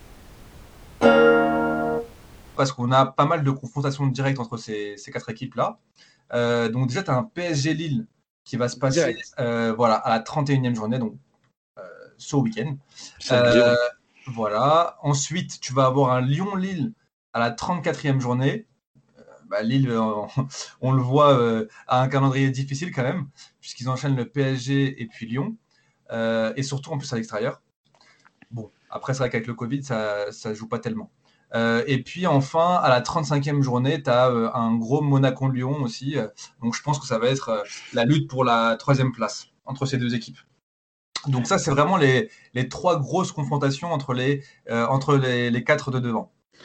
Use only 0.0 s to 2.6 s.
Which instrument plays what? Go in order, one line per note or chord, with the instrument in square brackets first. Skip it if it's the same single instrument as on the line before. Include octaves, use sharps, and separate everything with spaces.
[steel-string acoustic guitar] D#2 D#3 A#3 C#4 F5